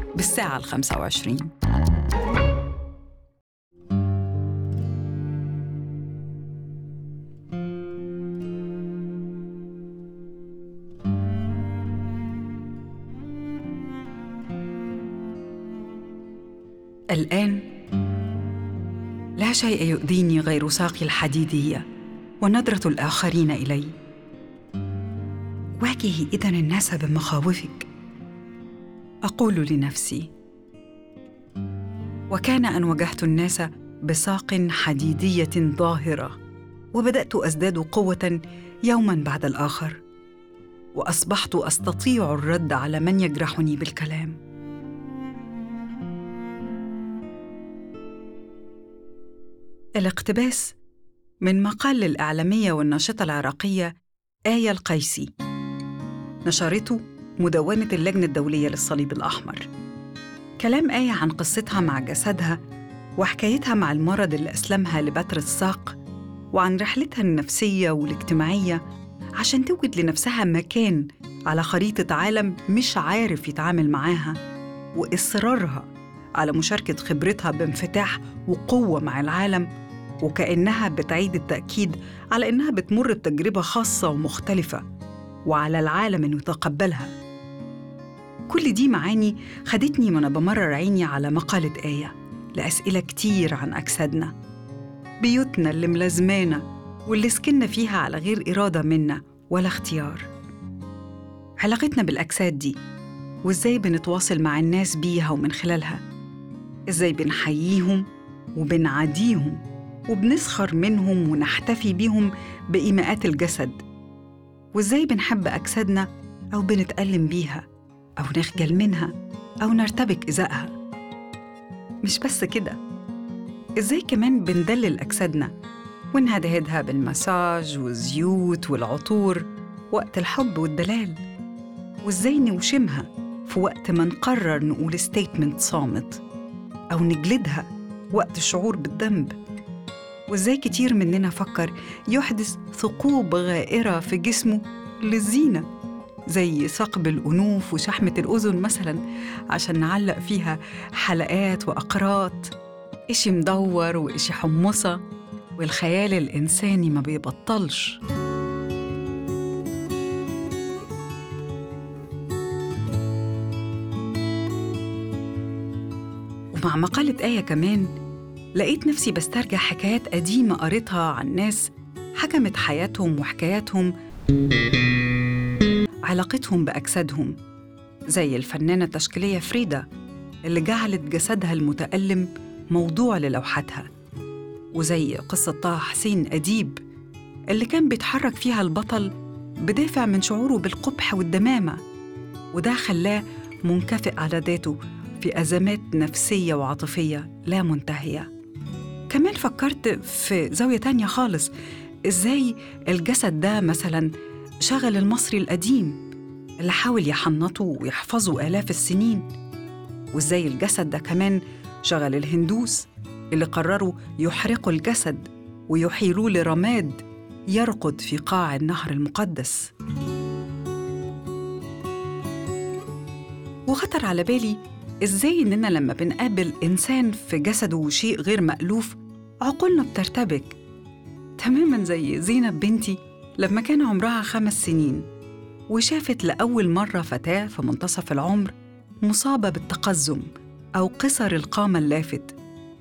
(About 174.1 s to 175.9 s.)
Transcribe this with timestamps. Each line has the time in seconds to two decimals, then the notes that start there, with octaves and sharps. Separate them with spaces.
174.29 C#3
174.51 A#2
174.73 B2
175.61 G#3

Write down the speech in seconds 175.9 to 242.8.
علاقتهم بأجسادهم زي الفنانة التشكيلية فريدا اللي جعلت جسدها المتألم موضوع للوحاتها وزي قصة طه حسين أديب اللي كان بيتحرك فيها البطل بدافع من شعوره بالقبح والدمامة وده خلاه منكفئ على ذاته في أزمات نفسية وعاطفية لا منتهية. كمان فكرت في زاوية تانية خالص. إزاي الجسد ده مثلا شغل المصري القديم اللي حاول يحنطه ويحفظه آلاف السنين؟ وإزاي الجسد ده كمان شغل الهندوس اللي قرروا يحرقوا الجسد ويحيلوه لرماد يرقد في قاع النهر المقدس. وخطر على بالي إزاي إننا لما بنقابل إنسان في جسده شيء غير مألوف عقولنا بترتبك. تماما زي زينب بنتي لما كان عمرها خمس سنين وشافت لأول مرة فتاة في منتصف العمر مصابة بالتقزم أو قصر القامة اللافت.